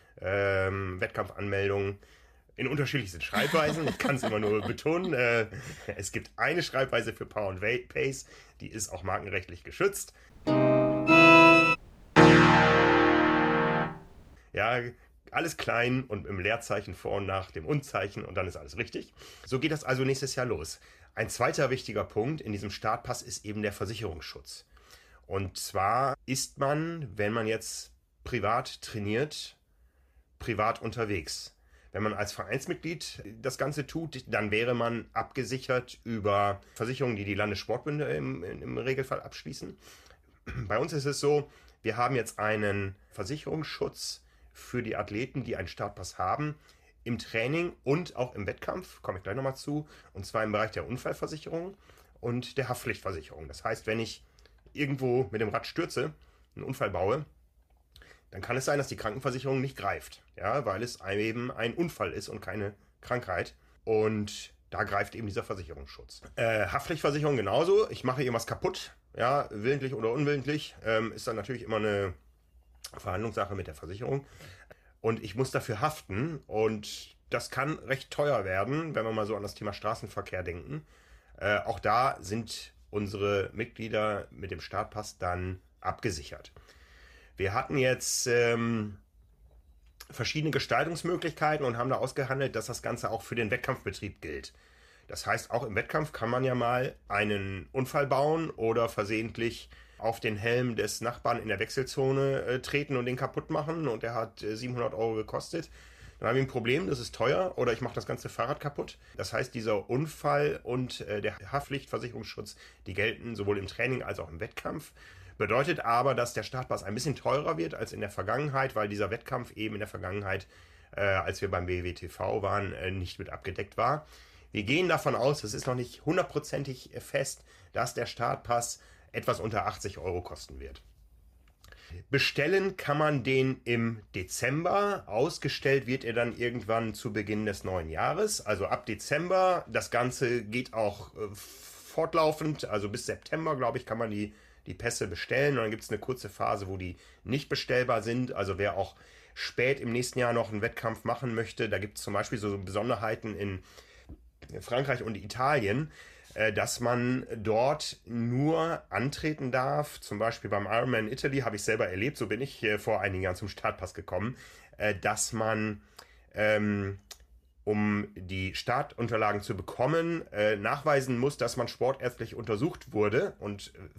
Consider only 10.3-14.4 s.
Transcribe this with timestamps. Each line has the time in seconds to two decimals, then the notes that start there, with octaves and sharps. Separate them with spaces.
10.47 C3 G#3 B3 D#4
11.08 D#3 F3 B3 E4 F4 B4 E6
12.16 D#2 A#2 D#3 F3